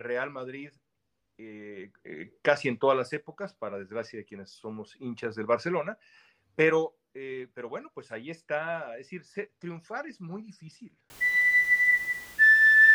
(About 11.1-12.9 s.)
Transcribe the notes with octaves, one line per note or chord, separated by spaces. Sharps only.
B6
A6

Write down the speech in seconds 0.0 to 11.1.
Real Madrid eh, eh, casi en todas las épocas, para desgracia de quienes somos hinchas del Barcelona, pero eh, pero bueno, pues ahí está. Es decir, triunfar es muy difícil.